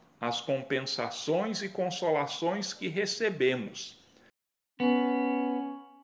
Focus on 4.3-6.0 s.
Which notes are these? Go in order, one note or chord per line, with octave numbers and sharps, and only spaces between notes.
B3 C#4